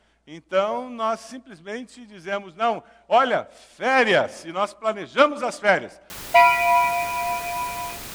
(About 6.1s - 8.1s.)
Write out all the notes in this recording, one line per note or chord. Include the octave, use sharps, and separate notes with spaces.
F5 B5 D7 D#7